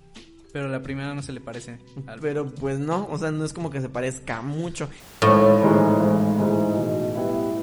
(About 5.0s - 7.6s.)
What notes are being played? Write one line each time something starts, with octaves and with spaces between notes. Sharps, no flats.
G#1 A2
G#2 E3 G#3
G#1
G#2 E3 G#3
B2
G3 B3 E4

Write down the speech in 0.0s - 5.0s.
Pero la primera no se le parece. al- Pero pues no, o sea, no es como que se parezca mucho.